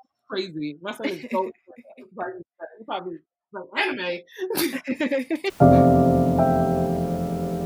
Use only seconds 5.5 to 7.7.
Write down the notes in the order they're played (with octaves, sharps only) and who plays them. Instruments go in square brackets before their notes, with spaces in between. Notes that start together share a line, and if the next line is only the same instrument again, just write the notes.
[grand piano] F1 E2 C3 D5 F5
E5 G5